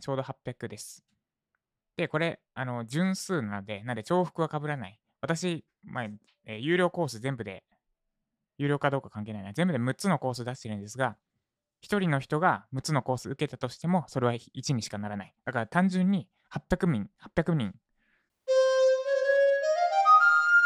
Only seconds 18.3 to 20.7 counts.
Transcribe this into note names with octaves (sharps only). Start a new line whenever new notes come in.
C5
C#5
C5
C#5
D#5
F5
G5
D#6
F6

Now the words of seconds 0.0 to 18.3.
ちょうど800です。で、これ、あの、純数なので、なんで重複は被らない。私、まあ、えー有料コース全部で、有料かどうか関係ないな。全部で6つのコース出してるんですが、1人の人が6つのコース受けたとしても、それは1にしかならない。だから単純に800人、800人